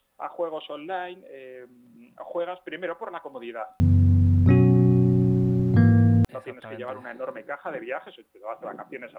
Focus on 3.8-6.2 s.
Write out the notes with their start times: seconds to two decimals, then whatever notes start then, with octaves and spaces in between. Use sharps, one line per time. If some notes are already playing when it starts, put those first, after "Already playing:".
Already playing: F#2 C#3 E3 B3
4.46 B2 F#3 C#4 F#4
5.74 G#2 E3 A#3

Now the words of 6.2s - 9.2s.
No tienes que llevar una enorme caja de viajes, o te vas de vacaciones a